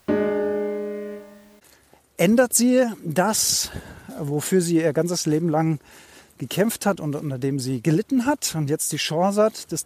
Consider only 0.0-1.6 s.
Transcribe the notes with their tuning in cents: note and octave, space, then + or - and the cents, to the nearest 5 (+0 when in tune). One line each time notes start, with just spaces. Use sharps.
G#3 +0 D4 +25